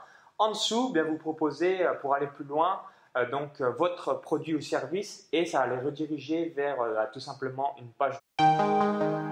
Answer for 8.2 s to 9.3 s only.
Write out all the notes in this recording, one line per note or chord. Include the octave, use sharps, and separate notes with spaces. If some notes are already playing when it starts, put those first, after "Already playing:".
D#3 G5
G#3
G#3
D#3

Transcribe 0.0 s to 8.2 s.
En dessous, bien vous proposez pour aller plus loin donc votre produit ou service et ça va les rediriger vers tout simplement une page